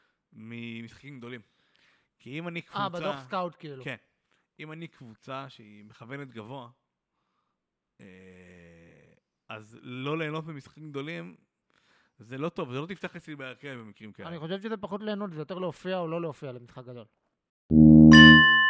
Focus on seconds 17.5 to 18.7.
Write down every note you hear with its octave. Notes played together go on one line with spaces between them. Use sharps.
D#2
C6 A6 F#7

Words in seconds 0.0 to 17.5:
ממשחקים גדולים. כי אם אני קבוצה... אה, בדוח סקאוט כאילו. כן. אם אני קבוצה שהיא מכוונת גבוה, אה, אז לא ליהנות ממשחקים גדולים, זה לא טוב, זה לא תפתח אצלי בהרכב במקרים כאלה. אני חושב שזה פחות ליהנות, זה יותר להופיע או לא להופיע למשחק גדול.